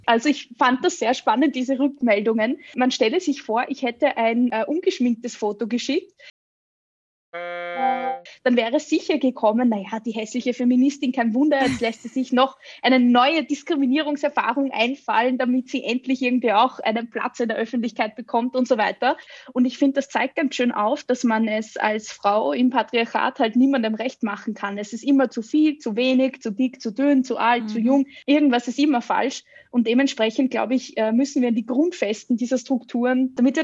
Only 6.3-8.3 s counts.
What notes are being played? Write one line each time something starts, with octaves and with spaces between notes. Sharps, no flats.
F3
B3 G5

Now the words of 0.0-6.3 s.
Also ich fand das sehr spannend, diese Rückmeldungen. Man stelle sich vor, ich hätte ein äh, ungeschminktes Foto geschickt,